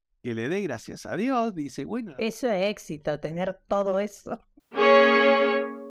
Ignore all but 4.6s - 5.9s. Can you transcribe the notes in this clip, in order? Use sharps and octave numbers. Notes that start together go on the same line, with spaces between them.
A#3 C#4 G#4 C#5